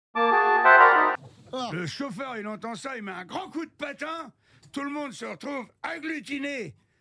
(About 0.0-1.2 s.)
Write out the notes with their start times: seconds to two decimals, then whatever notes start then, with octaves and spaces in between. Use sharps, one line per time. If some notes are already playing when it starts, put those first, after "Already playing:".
0.16 A#3 A5 D6
0.31 F#4 G#4 A5
0.65 C5 E5 F#5 G5 A5
0.80 F#4 A#4 D5 A#5 B5
0.96 D#4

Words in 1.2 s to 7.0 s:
Le chauffeur, il entend ça, il met un grand coup de patin. Tout le monde se retrouve agglutiné